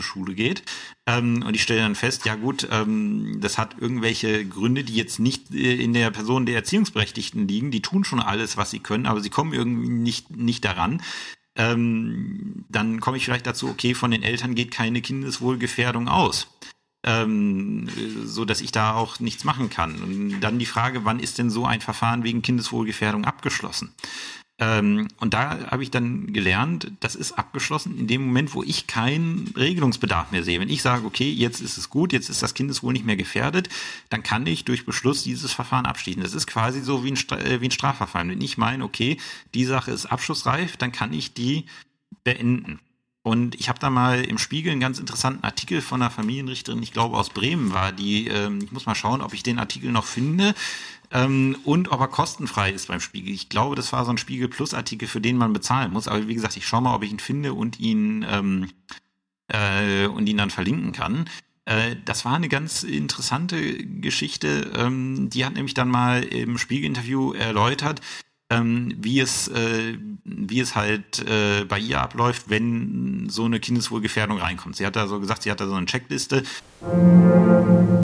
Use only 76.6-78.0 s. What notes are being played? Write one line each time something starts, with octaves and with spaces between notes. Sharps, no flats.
F#2 A2 F3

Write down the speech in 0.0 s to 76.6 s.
zur Schule geht. Ähm, und ich stelle dann fest, ja gut, ähm, das hat irgendwelche Gründe, die jetzt nicht äh, in der Person der Erziehungsberechtigten liegen. Die tun schon alles, was sie können, aber sie kommen irgendwie nicht, nicht daran. Ähm, dann komme ich vielleicht dazu, okay, von den Eltern geht keine Kindeswohlgefährdung aus ähm, so dass ich da auch nichts machen kann. Und dann die Frage, wann ist denn so ein Verfahren wegen Kindeswohlgefährdung abgeschlossen? Ähm, und da habe ich dann gelernt, das ist abgeschlossen in dem Moment, wo ich keinen Regelungsbedarf mehr sehe. Wenn ich sage, okay, jetzt ist es gut, jetzt ist das Kindeswohl nicht mehr gefährdet, dann kann ich durch Beschluss dieses Verfahren abschließen. Das ist quasi so wie ein, äh, wie ein Strafverfahren. Wenn ich meine, okay, die Sache ist abschlussreif, dann kann ich die beenden. Und ich habe da mal im Spiegel einen ganz interessanten Artikel von einer Familienrichterin, ich glaube aus Bremen war, die, ähm, ich muss mal schauen, ob ich den Artikel noch finde ähm, und ob er kostenfrei ist beim Spiegel. Ich glaube, das war so ein Spiegel Plus Artikel, für den man bezahlen muss. Aber wie gesagt, ich schaue mal, ob ich ihn finde und ihn ähm, äh, und ihn dann verlinken kann. Äh, das war eine ganz interessante Geschichte. Ähm, die hat nämlich dann mal im Spiegel-Interview erläutert, ähm, wie es äh, wie es halt äh, bei ihr abläuft, wenn so eine Kindeswohlgefährdung reinkommt. Sie hat da so gesagt, sie hat da so eine Checkliste.